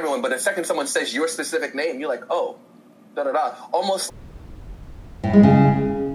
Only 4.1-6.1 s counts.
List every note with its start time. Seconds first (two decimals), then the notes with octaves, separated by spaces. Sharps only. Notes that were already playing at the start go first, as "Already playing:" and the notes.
5.24 A2
5.33 G#3
5.43 C#3